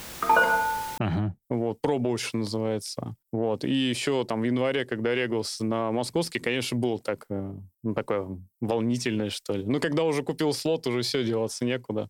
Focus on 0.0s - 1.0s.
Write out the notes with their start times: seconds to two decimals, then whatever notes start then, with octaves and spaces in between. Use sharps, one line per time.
0.22 D#6
0.29 A5
0.36 C5
0.43 A5